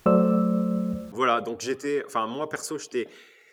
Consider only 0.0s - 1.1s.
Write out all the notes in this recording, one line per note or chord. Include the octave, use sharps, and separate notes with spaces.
F#3 A3 C5 D5 E6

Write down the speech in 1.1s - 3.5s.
Voilà, donc j'étais, enfin, moi perso, j'étais